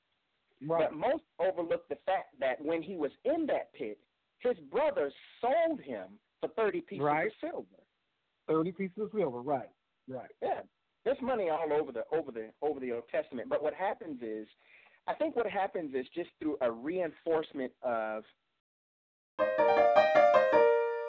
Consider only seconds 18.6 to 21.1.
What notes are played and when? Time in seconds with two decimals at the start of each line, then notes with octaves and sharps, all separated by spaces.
19.39 C5 D#5
19.58 A#4 D5
19.68 G5
19.77 D5 F5
19.96 D#5 G5
20.15 D5 F5
20.34 C5 D#5
20.52 A#4 D5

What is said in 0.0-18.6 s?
Right. But most overlook the fact that when he was in that pit, his brothers sold him for thirty pieces right. of silver. Thirty pieces of silver, right, right. Yeah, there's money all over the over the over the Old Testament. But what happens is, I think what happens is just through a reinforcement of